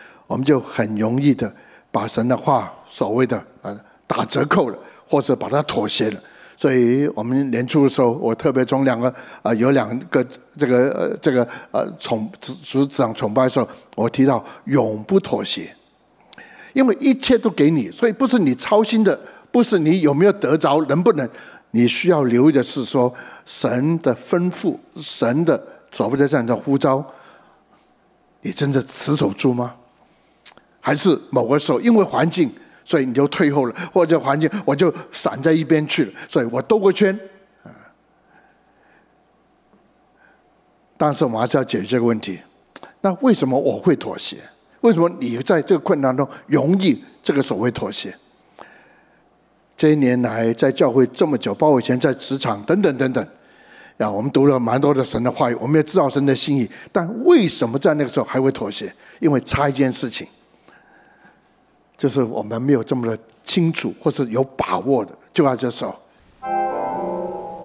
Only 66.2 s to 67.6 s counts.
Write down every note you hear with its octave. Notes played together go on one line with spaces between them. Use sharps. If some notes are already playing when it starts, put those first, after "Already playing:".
F3 G#3 G5 C6 E6
C3 A#3 D4 A4 B4
A#2 F3 F#3 G#3
E3